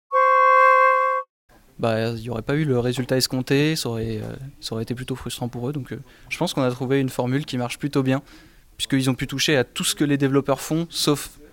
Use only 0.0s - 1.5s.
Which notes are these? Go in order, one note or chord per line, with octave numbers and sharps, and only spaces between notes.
C5 C#6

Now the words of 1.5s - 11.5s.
bah, il n'y aurait pas eu le résultat escompté, ça aurait, euh, été plutôt frustrant pour eux. Donc euh, je pense qu'on a trouvé une formule qui marche plutôt bien, puisqu'ils ont pu toucher à tout ce que les développeurs font, sauf